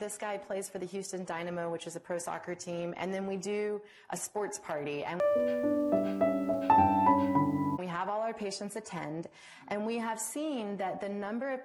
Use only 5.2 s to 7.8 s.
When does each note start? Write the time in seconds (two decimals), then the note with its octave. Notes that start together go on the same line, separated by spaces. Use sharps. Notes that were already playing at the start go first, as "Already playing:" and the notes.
Already playing: D5
5.35 B3
5.63 D4
5.92 G3 E5
6.21 C#4 E5
6.49 C#4 E5
6.70 A5
6.78 G2 G5
7.06 C#4 B5
7.35 D3 B5